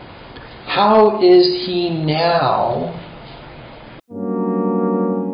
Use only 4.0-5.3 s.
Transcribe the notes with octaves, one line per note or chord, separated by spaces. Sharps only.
G2 F#3 A#3 C#4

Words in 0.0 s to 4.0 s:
How is he now